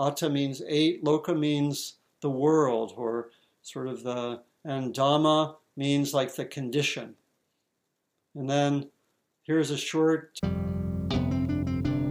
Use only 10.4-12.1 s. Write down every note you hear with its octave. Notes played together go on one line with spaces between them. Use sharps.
G1 F2 C3 G3
G1 F2 C3 B3
C4
D4
C4
G1 F2 C3 D4